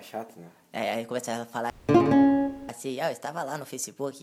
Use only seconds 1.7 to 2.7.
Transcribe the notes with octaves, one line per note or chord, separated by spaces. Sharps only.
D3
F4
C#3
D3
C#4